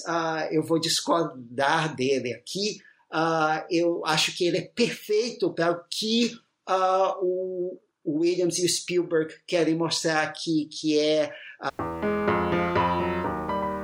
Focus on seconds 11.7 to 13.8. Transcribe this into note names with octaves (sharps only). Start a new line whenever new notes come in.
E2
G#3
F2
F3
F2 B5
F#3
D#2
G3 B5
B5